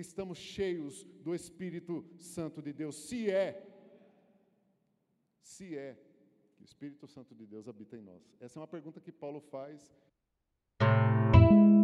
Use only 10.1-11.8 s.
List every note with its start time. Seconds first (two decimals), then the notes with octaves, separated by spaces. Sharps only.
10.80 A2 C3
11.34 F2 A2 E4
11.50 G#3